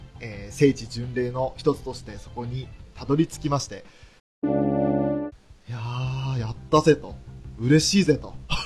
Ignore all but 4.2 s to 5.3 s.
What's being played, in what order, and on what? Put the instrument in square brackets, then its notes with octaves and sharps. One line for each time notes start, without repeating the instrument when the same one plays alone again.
[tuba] C#2 [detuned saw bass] D4